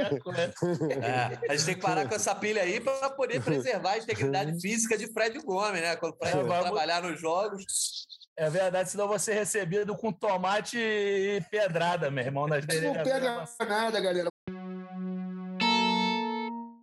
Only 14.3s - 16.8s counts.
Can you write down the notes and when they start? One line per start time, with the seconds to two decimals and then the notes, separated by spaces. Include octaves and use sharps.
14.47 F#3
15.61 A#3 A4 A#5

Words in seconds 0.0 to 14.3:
coisa. É, a gente tem que parar com essa pilha aí para poder preservar a integridade física de Fred Gomes, né? Quando o Fred é, vai trabalhar nos jogos. É verdade, senão você ser recebido com tomate e pedrada, meu irmão. Nas não pega nada, galera.